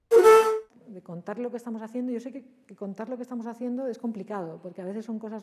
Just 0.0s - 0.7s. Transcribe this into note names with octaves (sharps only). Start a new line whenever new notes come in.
A#4
F#4
A4